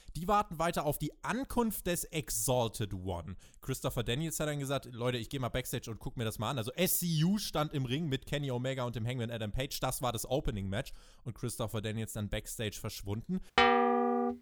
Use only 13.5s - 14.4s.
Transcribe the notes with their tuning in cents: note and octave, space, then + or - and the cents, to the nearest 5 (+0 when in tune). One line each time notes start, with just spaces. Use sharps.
B3 -45 G4 +0